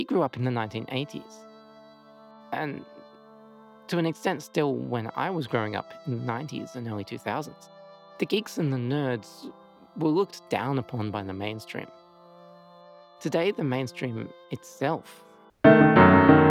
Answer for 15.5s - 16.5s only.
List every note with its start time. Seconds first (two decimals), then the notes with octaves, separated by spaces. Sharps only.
15.64 D#3 A3
15.81 D#3
15.96 F#2 F#3
16.13 F#2
16.28 D#3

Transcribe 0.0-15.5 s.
grew up in the 1980s, and to an extent still when I was growing up in the 90s and early 2000s, the geeks and the nerds were looked down upon by the mainstream. Today, the mainstream itself